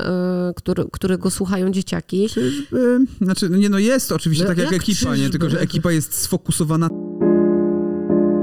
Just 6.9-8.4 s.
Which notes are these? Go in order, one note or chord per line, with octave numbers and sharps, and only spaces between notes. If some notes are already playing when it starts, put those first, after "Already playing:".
Already playing: F3 G#3 D4 F4
F3 G#3 D4 F4
F3 G#3 D4 F4